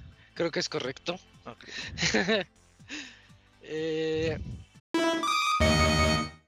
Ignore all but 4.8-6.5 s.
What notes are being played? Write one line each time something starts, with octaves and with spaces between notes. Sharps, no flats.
E4
D6 D#6
D#2 D#5 C#7